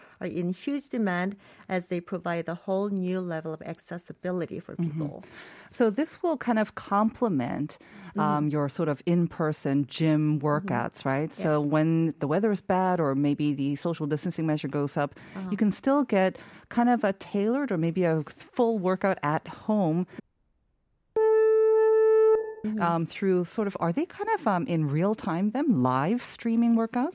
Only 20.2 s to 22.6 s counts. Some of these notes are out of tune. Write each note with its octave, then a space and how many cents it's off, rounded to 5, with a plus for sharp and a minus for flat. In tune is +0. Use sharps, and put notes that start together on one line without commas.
A4 -5